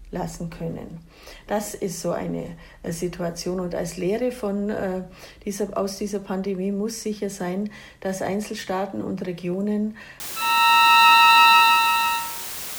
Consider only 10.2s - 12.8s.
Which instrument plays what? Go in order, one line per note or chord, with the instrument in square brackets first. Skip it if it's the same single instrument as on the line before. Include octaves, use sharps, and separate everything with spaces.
[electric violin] A#5 E6